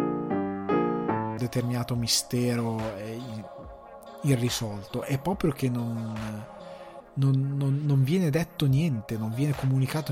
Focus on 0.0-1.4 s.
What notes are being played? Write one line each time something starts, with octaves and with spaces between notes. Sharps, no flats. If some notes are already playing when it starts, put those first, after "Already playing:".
Already playing: D3 F3 A#3 G#4
G2 G4
D3 F3 A#3 G#4
A2 A4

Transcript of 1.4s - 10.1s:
determinato mistero irrisolto, è proprio che non, non, non, non, viene detto niente, non viene comunicato